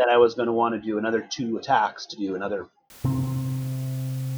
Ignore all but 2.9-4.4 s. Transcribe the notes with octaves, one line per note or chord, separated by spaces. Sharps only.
C3 C4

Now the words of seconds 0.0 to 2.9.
then I was going to want to do another two attacks to do another